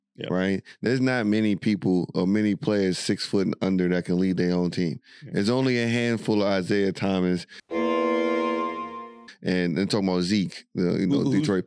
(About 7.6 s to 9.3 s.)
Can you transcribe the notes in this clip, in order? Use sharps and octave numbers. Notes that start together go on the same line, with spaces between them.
E2 A#3 F4 A#4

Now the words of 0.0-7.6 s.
Yeah. right? There's not many people or many players six foot and under that can lead their own team. Yeah. There's only a handful of Isiah Thomas